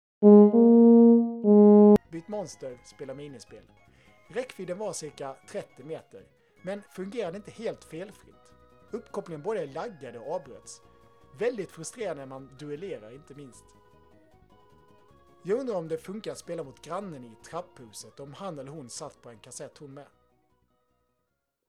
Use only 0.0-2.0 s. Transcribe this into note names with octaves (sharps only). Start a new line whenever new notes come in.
G#3
A#3
G#3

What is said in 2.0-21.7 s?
byt monster, spela minispel. Räckvidden var cirka 30 meter, men fungerade inte helt felfritt. Uppkopplingen både laggade och avbröts. Väldigt frustrerande när man duellerar inte minst. Jag undrar om det funkar att spela mot grannen i trapphuset om han eller hon satt på en kassett hon med.